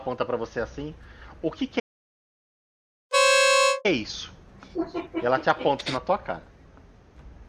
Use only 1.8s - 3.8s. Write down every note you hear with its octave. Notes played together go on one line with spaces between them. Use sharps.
C5 C#5